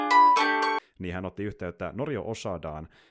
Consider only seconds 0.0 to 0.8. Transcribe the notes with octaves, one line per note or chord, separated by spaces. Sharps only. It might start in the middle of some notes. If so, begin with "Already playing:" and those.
Already playing: D4 F4 G#4
B5
A3 D4 G4 C#6
C#6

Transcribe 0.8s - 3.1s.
niin hän otti yhteyttä Norio Osadaan,